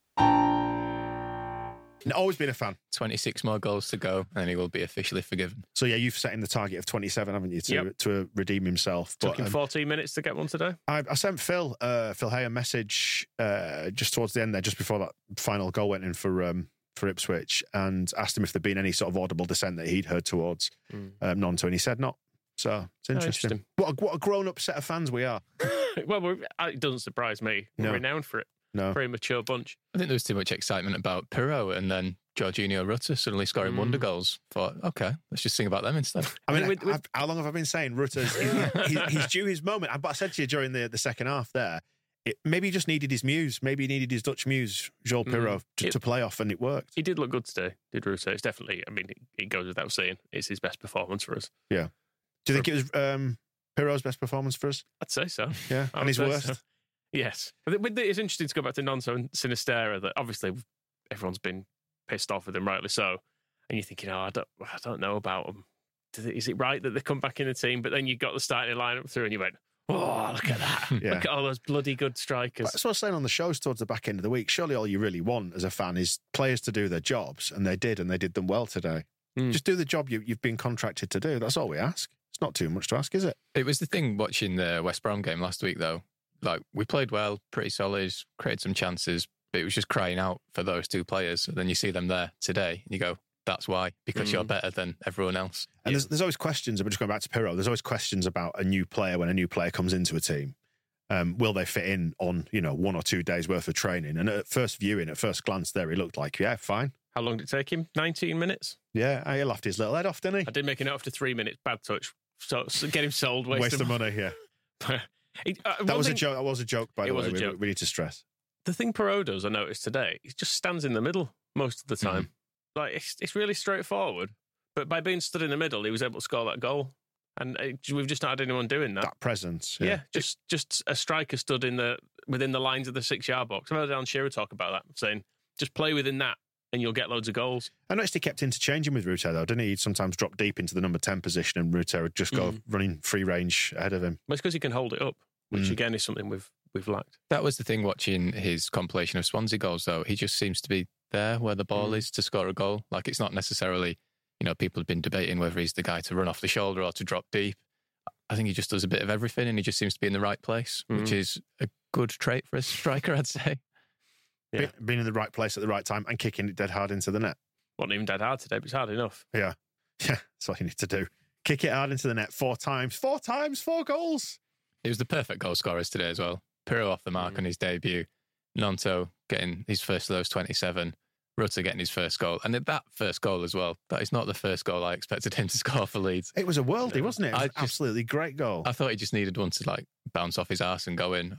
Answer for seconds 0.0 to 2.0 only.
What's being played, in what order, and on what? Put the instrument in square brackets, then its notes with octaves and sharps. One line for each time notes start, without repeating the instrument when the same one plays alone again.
[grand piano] A#1 G5 A5 A#5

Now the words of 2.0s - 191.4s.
they? always been a fan. 26 more goals to go and he will be officially forgiven. So yeah, you've set him the target of twenty seven, haven't you, to Yep. to redeem himself? Took him um, 14 minutes to get one today. I, I sent Phil uh, Phil Hay a message uh, just towards the end there, just before that final goal went in for um, for Ipswich, and asked him if there'd been any sort of audible dissent that he'd heard towards um, Gnonto, and he said not. So it's interesting. Hmm. interesting. What a, what a grown up set of fans we are. well, we're, it doesn't surprise me. We're No. renowned for it. No, Very mature bunch. I think there was too much excitement about Piroe and then Georginio Rutter suddenly scoring wonder goals. Thought, okay, let's just sing about them instead. I mean, I mean, with- how long have I been saying Rutter's? he, he- he's due his moment. I- But I said to you during the, the second half there, it, maybe he just needed his muse. Maybe he needed his Dutch muse, Joel Piroe, to, It- to play off, and it worked. He did look good today, did Russo. It's definitely, I mean, it, it goes without saying, it's his best performance for us. Yeah. Do you think it was um, Piroe's best performance for us? I'd say so. Yeah, I and his worst. so. Yes. But with the- it's interesting to go back to Gnonto and Sinisterra that obviously everyone's been pissed off with him, rightly so. And you're thinking, oh, I don't, I don't know about them. Is it right that they come back in the team? But then you got the starting lineup through and you went, oh, look at that. Yeah. Look at all those bloody good strikers. That's what I was saying on the shows towards the back end of the week. Surely all you really want as a fan is players to do their jobs, and they did, and they did them well today. Mm. Just do the job you, you've been contracted to do. That's all we ask. It's not too much to ask, is it? It was the thing watching the West Brom game last week, though. Like, we played well, pretty solid, created some chances, but it was just crying out for those two players. And then you see them there today, and you go, that's why, because you're better than everyone else. And there's, there's always questions, but just going back to Piroe, there's always questions about a new player when a new player comes into a team. Um, will they fit in on, you know, one or two days worth of training? And at first viewing, at first glance there, he looked like, yeah, fine. How long did it take him? 19 minutes? Yeah, he laughed his little head off, didn't he? I did make a note after three minutes. Bad touch. So, so get him sold. Waste, Waste of of money, yeah. He- uh, That was a joke. That was a joke, by the way. a We, joke. we need to stress. The thing Piroe does, I noticed today, he just stands in the middle. most of the time. Like it's it's really straightforward. But by being stood in the middle, he was able to score that goal, and it, we've just not had anyone doing that. That presence. yeah. just just a striker stood in the within the lines of the six yard box. I've heard Alan Shearer talk about that, saying just play within that, and you'll get loads of goals. I noticed he kept interchanging with Rutter though, didn't he? He'd sometimes drop deep into the number 10 position and Rutter would just go running free range ahead of him. But it's because he can hold it up, which mm. again is something we've we've lacked. That was the thing watching his compilation of Swansea goals, though. He just seems to be there where the ball mm. is to score a goal. Like it's not necessarily, you know, people have been debating whether he's the guy to run off the shoulder or to drop deep. I think he just does a bit of everything and he just seems to be in the right place, which mm. is a good trait for a striker, I'd say. Yeah. Be- being in the right place at the right time and kicking it dead hard into the net. wasn't even dead hard today, but it's hard enough. Yeah. Yeah. That's all you need to do. Kick it hard into the net four times. Four times, four goals. It was the perfect goal scorers today as well. Piroe off the mark mm. on his debut, Gnonto getting his first of those 27, Rutter getting his first goal. And that first goal as well, that is not the first goal I expected him to score for Leeds. It was a worldie, wasn't it? It was I an just- absolutely great goal. I thought he just needed one to like bounce off his ass and go in.